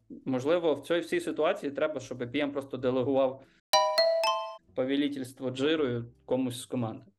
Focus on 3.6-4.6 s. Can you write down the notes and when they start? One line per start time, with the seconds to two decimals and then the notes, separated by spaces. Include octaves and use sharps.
3.73 D#5 G5 B5
3.98 E5
4.24 A5 C6